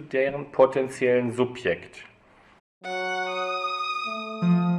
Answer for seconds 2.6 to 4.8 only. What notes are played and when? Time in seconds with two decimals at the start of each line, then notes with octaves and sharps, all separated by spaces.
2.84 F#3 F#5
3.29 D#6
4.06 A3
4.41 F3 D#6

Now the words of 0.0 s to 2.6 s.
deren potenziellen Subjekt.